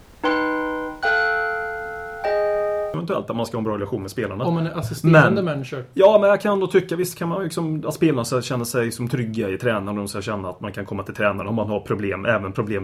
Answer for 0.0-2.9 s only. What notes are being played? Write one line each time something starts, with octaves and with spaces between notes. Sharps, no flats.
D#4 B4 G5 C6
A4 F5 G5 F#6
G#4 D#5 G5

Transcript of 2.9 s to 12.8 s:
eventuellt, att man ska ha en bra relation med spelarna. Om en assisterande Men- manager. Ja, men jag kan då tycka, visst kan man liksom, att spelarna ska känna sig som trygga i tränaren och de ska känna att man kan komma till tränaren om man har problem, även problem